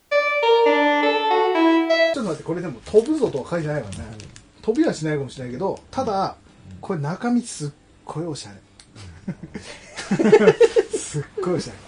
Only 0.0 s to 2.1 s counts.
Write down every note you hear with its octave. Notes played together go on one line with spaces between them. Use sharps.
D5
A#4
D4
A4
F#4
E4
E5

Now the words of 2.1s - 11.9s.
ちょっ。と待って、これでも飛ぶぞとは書いてないからね。飛びはしないかもしれないけど、ただ、これ中身すっごいおしゃれ。すっごいおしゃれ。